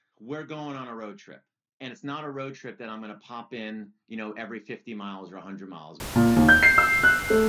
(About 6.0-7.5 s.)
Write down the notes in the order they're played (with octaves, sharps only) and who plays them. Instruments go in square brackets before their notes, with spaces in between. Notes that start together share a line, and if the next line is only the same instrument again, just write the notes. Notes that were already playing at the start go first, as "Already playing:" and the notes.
[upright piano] A#2
D#2
G6
C7
E6
F#6
A3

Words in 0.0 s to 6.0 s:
We're going on a road trip. And it's not a road trip that I'm going to pop in, you know, every 50 miles or 100 miles.